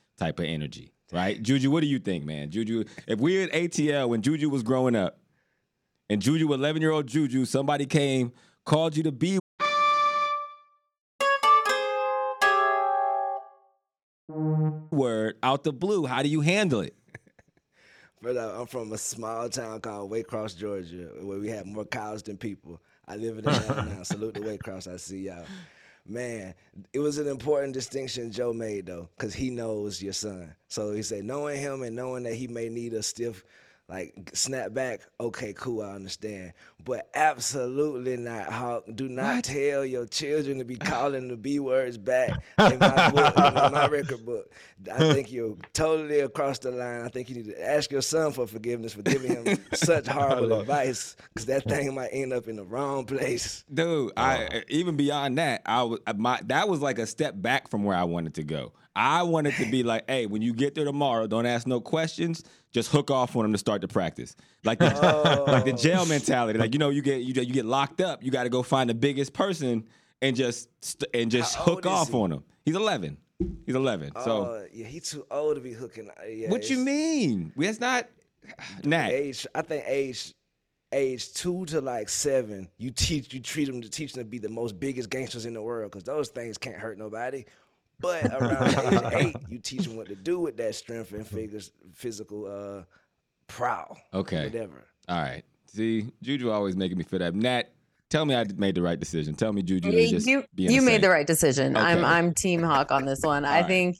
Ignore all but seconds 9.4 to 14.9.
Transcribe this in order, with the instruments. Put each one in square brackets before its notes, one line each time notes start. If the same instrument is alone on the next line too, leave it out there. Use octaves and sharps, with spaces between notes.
[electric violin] D5 D6
[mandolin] C#5
A4 D5
G#4 C5
G4 G#4 C#5 E5
[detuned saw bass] D#3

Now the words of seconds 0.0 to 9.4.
Type of energy, right? Juju, what do you think, man? Juju, if we at ATL when Juju was growing up, and Juju, 11 year old Juju, somebody came, called you the B